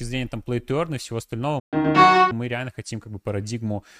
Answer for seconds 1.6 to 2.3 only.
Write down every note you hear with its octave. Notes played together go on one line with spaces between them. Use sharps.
D#3
D#3
F#3 F#4